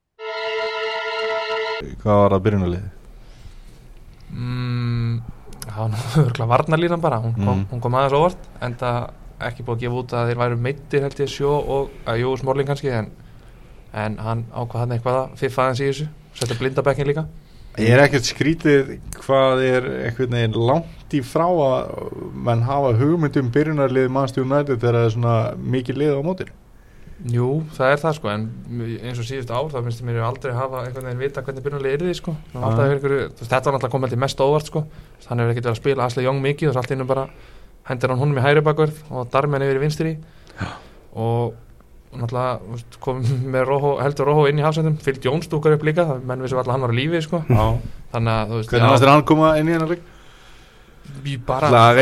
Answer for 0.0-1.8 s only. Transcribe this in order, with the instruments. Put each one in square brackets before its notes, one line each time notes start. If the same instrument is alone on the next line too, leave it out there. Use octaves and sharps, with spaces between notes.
[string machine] A4 E5 A#5 B5 F6 C7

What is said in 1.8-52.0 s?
hvað var að byrjunarlið? Mm, það var örgulega varnarlínan bara. Hún kom, Mm. hún kom aðeins óvart en það ekki búið að gefa út að þeir væru meittir held ég sjó og að jú smorling kannski en, en hann ákvað hann eitthvað að fiffa aðeins í þessu setja blindabekkin líka Ég er ekkert skrítið hvað er einhvern veginn langt í frá að menn hafa hugmyndum byrjunarlið Manchester United þegar það er svona mikið lið á mótir Jú, það er það sko en eins og síðust ár þá finnst mér aldrei hafa einhvern veginn vita hvernig byrjunarlið er því sko alltaf einhverju, þetta var náttúrulega komið til mest óvart sko. Hann hefur ekkert verið að spila Asli Young mikið og allt innum bara hendur hann honum í hæri bakvörð og Darmen yfir í vinstri. Og náttúrulega þú veist, kom með Rojo, heldur Rojo inn í hafsendum Phil Jones dúkar upp líka, það menn vissu alltaf hann var á lífi sko. Þannig að þú veist Hvernig varst þér hann koma inn í hennar ég bara Það